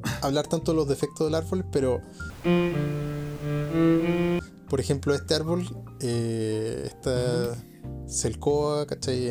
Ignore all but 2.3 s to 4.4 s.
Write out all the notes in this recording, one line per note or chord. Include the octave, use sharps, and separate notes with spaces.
F3
D3
D3
E3
F3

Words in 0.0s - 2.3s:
hablar tanto de los defectos del árbol, pero